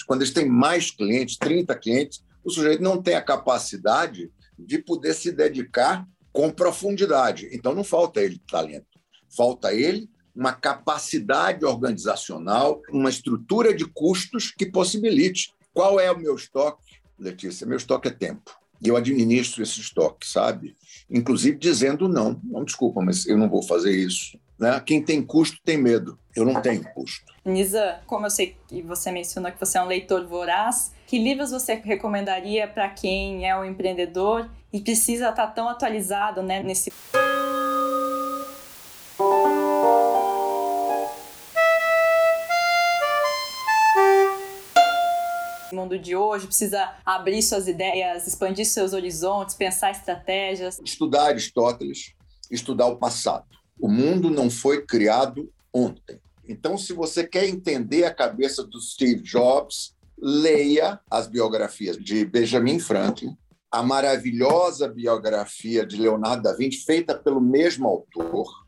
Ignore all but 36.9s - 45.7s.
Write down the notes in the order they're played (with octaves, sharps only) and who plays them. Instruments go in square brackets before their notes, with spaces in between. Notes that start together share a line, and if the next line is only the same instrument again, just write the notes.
[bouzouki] C#4 C5 [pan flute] D#6
[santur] G3
A5
D4
A#3
G5
G#5
[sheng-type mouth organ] E5
E5
F5
D5
C6
A5
G4
[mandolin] F5